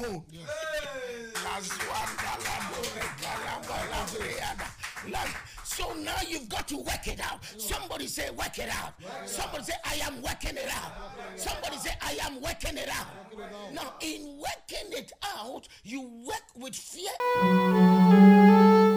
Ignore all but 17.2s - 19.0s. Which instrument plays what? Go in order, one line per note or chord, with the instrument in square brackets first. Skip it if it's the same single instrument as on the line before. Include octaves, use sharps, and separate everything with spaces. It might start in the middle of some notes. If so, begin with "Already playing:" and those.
Already playing: [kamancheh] B4
[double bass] F#3
[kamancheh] A4
[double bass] G3 [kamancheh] G#4
[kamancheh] A4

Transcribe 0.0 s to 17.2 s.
own. Like, so now you've got to work it out. Somebody say, work it out. Somebody say, I am working it out. I am working it out. Now, in working it out, you work with fear